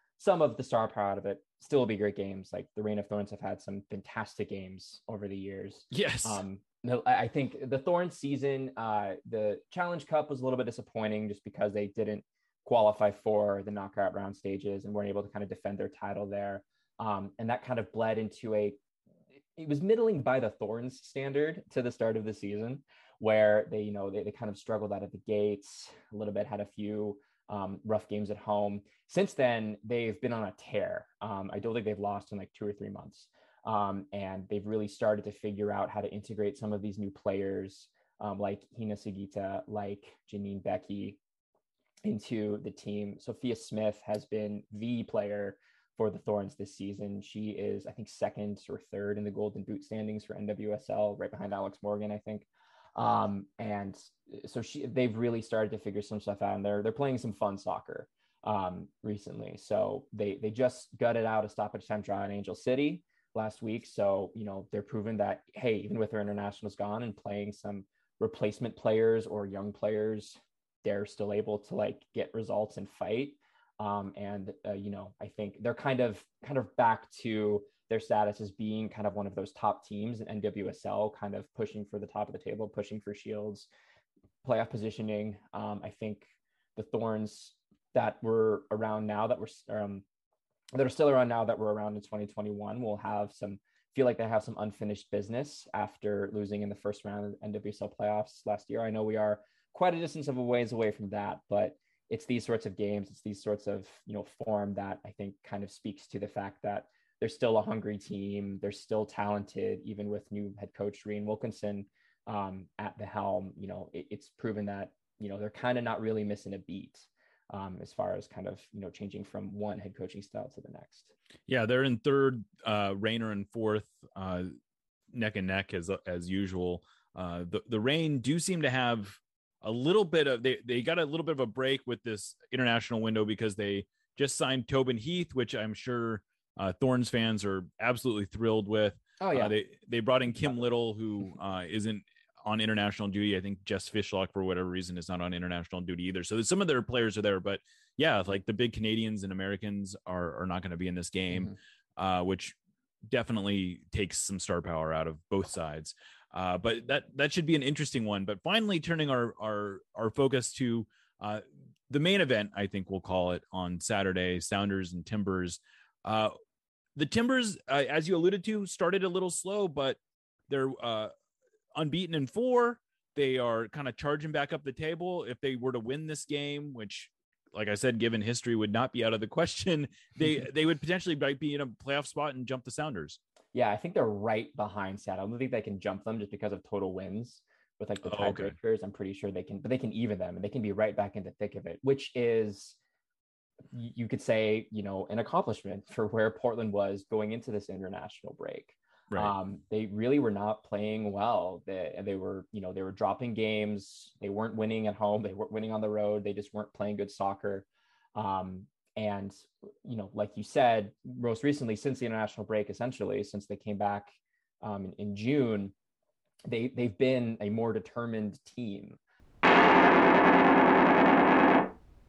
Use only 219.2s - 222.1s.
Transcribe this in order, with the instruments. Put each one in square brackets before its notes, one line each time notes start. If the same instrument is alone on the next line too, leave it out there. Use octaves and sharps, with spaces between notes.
[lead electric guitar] B1 F2